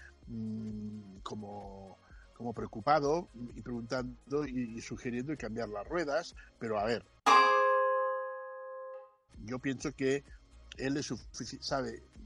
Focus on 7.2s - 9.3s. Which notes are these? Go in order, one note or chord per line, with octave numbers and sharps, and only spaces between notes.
G#4 C5 D6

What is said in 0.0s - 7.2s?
mm, como, como preocupado y preguntando y, sugiriendo cambiar las ruedas, pero a ver,